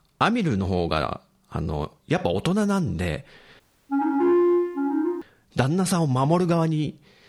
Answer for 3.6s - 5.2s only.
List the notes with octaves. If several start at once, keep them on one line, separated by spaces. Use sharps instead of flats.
C#4
D#4
C#4
F4
C#4
D#4
F4